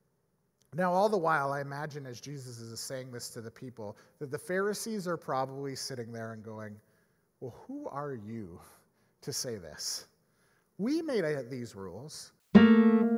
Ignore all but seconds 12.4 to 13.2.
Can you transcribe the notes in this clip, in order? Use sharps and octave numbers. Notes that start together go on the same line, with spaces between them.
A3 A#3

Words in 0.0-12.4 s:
Now, all the while, I imagine as Jesus is saying this to the people, that the Pharisees are probably sitting there and going, well, who are you to say this? We made these rules.